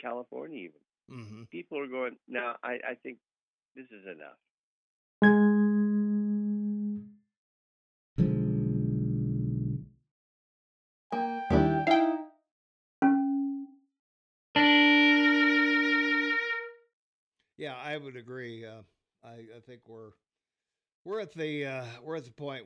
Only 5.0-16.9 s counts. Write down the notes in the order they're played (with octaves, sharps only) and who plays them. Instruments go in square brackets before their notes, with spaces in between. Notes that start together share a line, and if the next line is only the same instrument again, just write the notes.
[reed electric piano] G#3 G#6
[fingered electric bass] B1 D3 F3 G#3
[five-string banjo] A#3 [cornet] G5
[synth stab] D#2 D#3 G3 [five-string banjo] D4 E4 G4
[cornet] D#4 [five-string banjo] E4 [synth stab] F5 G5
[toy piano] C#4
[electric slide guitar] D4 [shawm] A#4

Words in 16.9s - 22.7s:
yeah. I would agree. Uh, I, I think we're we're at the uh, we're at the point